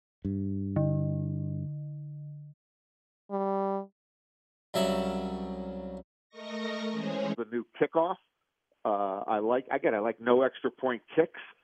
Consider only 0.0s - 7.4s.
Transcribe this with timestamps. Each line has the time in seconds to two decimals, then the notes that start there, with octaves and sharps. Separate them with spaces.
0.25 G2
0.76 D3
3.31 G3
4.74 C2 C#3 F#3 E5 F#5
6.29 A3 A#4 D#5 C#6 A#6
6.91 E3 G#3 C#4 G#4 C5 C#5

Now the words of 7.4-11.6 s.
the new kickoff. Uh, I like again. I like no extra point kicks.